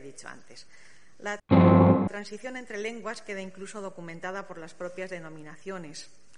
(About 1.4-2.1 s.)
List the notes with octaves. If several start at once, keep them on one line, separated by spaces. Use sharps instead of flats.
G2 F3 C4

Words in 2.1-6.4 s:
transición entre lenguas queda incluso documentada por las propias denominaciones.